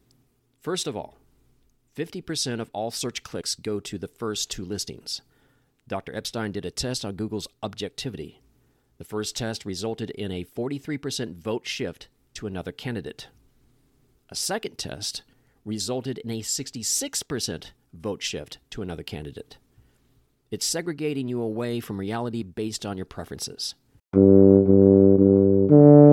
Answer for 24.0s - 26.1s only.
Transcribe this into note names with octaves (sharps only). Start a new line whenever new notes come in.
G2
G2
G2
D3